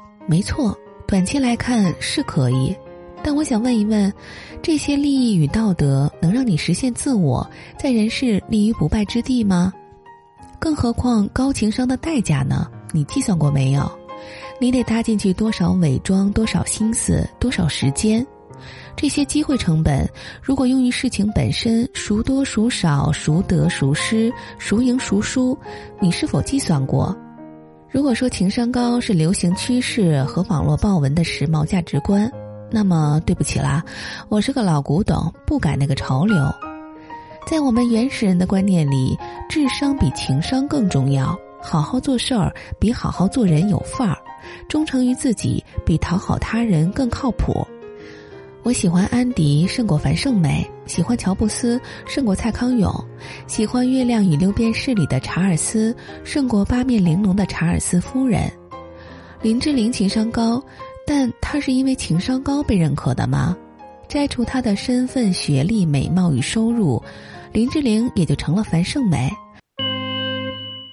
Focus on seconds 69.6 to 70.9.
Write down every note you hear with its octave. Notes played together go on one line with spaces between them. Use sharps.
G#2 C4 C5 F#7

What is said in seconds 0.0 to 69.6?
没错，短期来看是可以，但我想问一问：这些利益与道德能让你实现自我，在人世立于不败之地吗？更何况高情商的代价呢？你计算过没有？你得搭进去多少伪装，多少心思，多少时间？这些机会成本，如果用于事情本身，孰多孰少，孰得孰失，孰赢孰输，你是否计算过？如果说情商高是流行趋势和网络爆文的时髦价值观，那么对不起啦，我是个老古董，不改那个潮流。在我们原始人的观念里，智商比情商更重要。好好做事儿比好好做人有范儿，忠诚于自己比讨好他人更靠谱。我喜欢安迪胜过樊胜美，喜欢乔布斯胜过蔡康永，喜欢《月亮与六便士》里的查尔斯胜过八面玲珑的查尔斯夫人。林志玲情商高，但她是因为情商高被认可的吗？摘除她的身份、学历、美貌与收入，林志玲也就成了樊胜美。